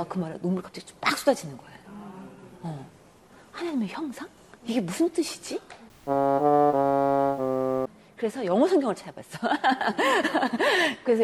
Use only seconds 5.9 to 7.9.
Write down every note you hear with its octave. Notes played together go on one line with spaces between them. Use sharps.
C#3
D3
C#3
C3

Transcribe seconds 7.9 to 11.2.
그래서 영어 성경을 찾아봤어. 그래서